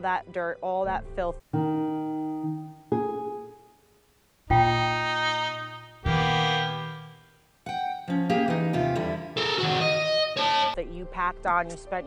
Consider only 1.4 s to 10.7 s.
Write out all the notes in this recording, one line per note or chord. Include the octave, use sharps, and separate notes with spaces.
D#3
G#4
A#2 D#4 F4 G5
A#2 D#3 A#3 B3 G4
F#5 G5
F3 C#4
A#3 G4 G#4
E3 D#4
D#2 C3 F4 G4
E2 D3 G3 E4
A4 A#4
D#3 F#4
D#5
C#5 A5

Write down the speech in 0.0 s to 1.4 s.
that dirt all that filth